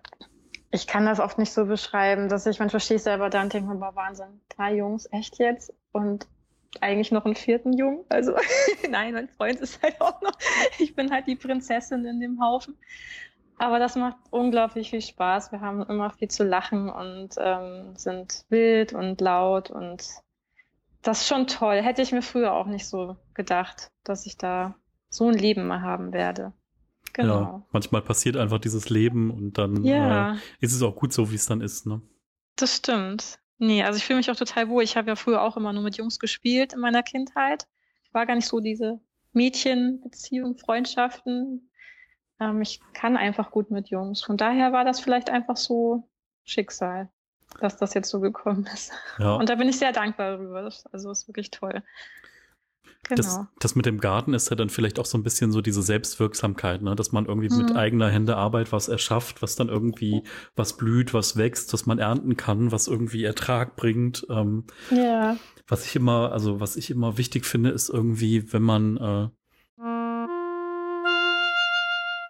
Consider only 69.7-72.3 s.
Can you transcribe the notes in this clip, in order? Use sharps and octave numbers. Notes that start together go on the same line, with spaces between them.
A#3
F4
F5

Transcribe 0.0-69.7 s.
ich kann das oft nicht so beschreiben, dass ich manchmal stehe selber da und denke mir, Wahnsinn, drei Jungs, echt jetzt? Und eigentlich noch einen vierten Jungen. Also nein, mein Freund ist halt auch noch, ich bin halt die Prinzessin in dem Haufen. Aber das macht unglaublich viel Spaß. Wir haben immer viel zu lachen und ähm, sind wild und laut und das ist schon toll. Hätte ich mir früher auch nicht so gedacht, dass ich da so ein Leben mal haben werde. Genau. Ja, manchmal passiert einfach dieses Leben und dann ja. äh, ist es auch gut so, wie es dann ist. Ne? Das stimmt. Nee, also ich fühle mich auch total wohl. Ich habe ja früher auch immer nur mit Jungs gespielt in meiner Kindheit. Ich war gar nicht so diese Mädchenbeziehung, Freundschaften. Ähm, ich kann einfach gut mit Jungs. Von daher war das vielleicht einfach so Schicksal, dass das jetzt so gekommen ist. Ja. Und da bin ich sehr dankbar darüber. Also ist wirklich toll. Genau. Das, das mit dem Garten ist ja dann vielleicht auch so ein bisschen so diese Selbstwirksamkeit, ne? dass man irgendwie mhm. mit eigener Hände Arbeit was erschafft, was dann irgendwie was blüht, was wächst, was man ernten kann, was irgendwie Ertrag bringt. Ähm, ja. Was ich immer, also was ich immer wichtig finde, ist irgendwie, wenn man äh,